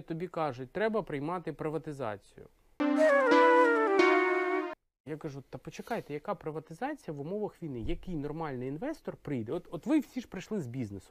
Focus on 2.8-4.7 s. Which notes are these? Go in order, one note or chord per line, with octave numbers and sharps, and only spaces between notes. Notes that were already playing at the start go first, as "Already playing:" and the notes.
Already playing: C4 D4
D#5
C#5
C5
A#4
D4 E4 B4
A#4
A4
G4
D#4 F4 F#4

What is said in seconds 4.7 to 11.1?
Я кажу, та почекайте, яка приватизація в умовах війни? Який нормальний інвестор прийде? От, от ви всі ж прийшли з бізнесу.